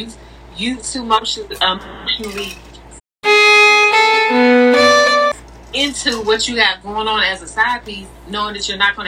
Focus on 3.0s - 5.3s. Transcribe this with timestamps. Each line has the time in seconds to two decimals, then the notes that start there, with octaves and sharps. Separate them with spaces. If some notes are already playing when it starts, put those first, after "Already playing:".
3.25 G#4
3.93 A4
4.30 B3
4.75 D5